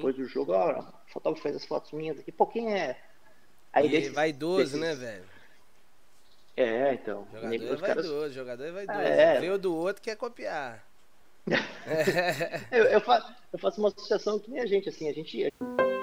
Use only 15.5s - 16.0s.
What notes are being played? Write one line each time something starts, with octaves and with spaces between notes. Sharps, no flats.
B3
G3 C5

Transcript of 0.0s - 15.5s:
depois do jogo, ó, o fotógrafo fez as fotos minhas aqui, pô, quem é? Aí e desses, vaidoso, desses, né, velho? É, então. Jogador é vaidoso, caras... jogador é vaidoso. É. Vê o do outro quer copiar. eu, eu, faço, eu, faço, uma associação que nem a gente, assim, a gente, a